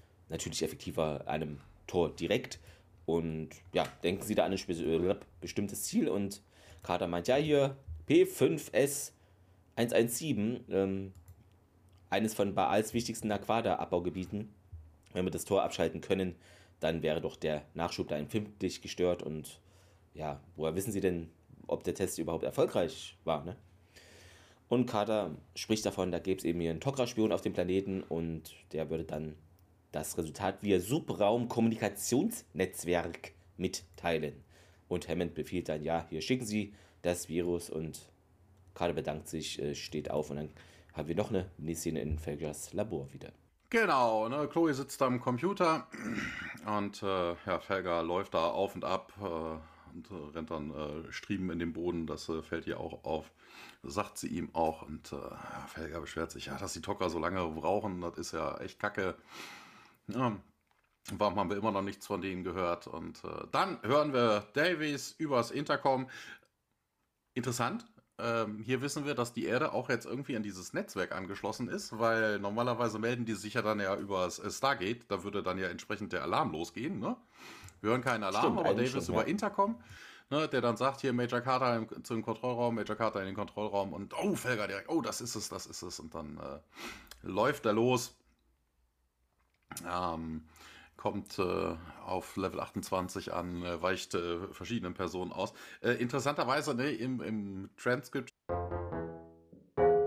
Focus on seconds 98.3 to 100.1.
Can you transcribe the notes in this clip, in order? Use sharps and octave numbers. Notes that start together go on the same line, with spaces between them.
F2 F3
F2 F3
E2 E3
E2 E3 G#4 C5 F5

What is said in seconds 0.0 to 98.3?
natürlich effektiver einem Tor direkt. Und ja, denken Sie da an ein äh, bestimmtes Ziel und Carter meint, ja, hier P5S 117, ähm, eines von Baals wichtigsten Aquada-Abbaugebieten. Wenn wir das Tor abschalten können, dann wäre doch der Nachschub da empfindlich gestört und ja, woher wissen Sie denn, ob der Test überhaupt erfolgreich war, ne? Und Carter spricht davon, da gäbe es eben hier einen Tokra-Spion auf dem Planeten und der würde dann das Resultat via Subraum-Kommunikationsnetzwerk mitteilen. Und Hammond befiehlt dann, ja, hier schicken Sie das Virus und Carter bedankt sich, äh, steht auf und dann haben wir noch eine Szene in Felgers Labor wieder. Genau, ne, Chloe sitzt am Computer und äh, ja, Felger läuft da auf und ab äh, und äh, rennt dann äh, Striemen in den Boden, das äh, fällt ihr auch auf, sagt sie ihm auch und Felger beschwert sich, ja, dass die Tocker so lange brauchen, das ist ja echt kacke. Ja, warum haben wir immer noch nichts von denen gehört? Und äh, dann hören wir Davies übers Intercom. Interessant, ähm, hier wissen wir, dass die Erde auch jetzt irgendwie an dieses Netzwerk angeschlossen ist, weil normalerweise melden die sich ja dann ja über das Stargate, da würde dann ja entsprechend der Alarm losgehen, ne? Wir hören keinen Alarm, Stimmt, aber Davis schon, über ja. Intercom, ne, der dann sagt, hier Major Carter im, zum Kontrollraum, Major Carter in den Kontrollraum und oh, Felger direkt, oh, das ist es, das ist es. Und dann äh, läuft er los. Ähm, kommt äh, auf Level 28 an, äh, weicht äh, verschiedenen Personen aus. Äh, interessanterweise ne, im, im Transkript